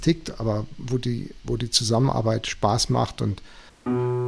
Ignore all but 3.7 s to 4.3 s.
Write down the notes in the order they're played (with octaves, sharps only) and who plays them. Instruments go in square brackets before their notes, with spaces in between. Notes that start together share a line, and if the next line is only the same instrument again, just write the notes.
[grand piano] B2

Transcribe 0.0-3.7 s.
tickt, aber wo die, wo die Zusammenarbeit Spaß macht und